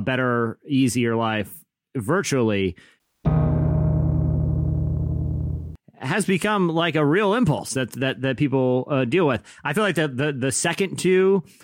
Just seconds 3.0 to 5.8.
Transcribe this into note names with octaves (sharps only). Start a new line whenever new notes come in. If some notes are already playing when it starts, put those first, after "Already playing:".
E1 B1 D#3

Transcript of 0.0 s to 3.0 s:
better, easier life virtually